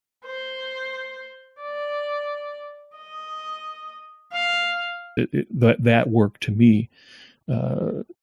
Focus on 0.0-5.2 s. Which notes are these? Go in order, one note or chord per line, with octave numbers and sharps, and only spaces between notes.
C5
D5
D#5
F5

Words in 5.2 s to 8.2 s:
It, it that that work to me uh,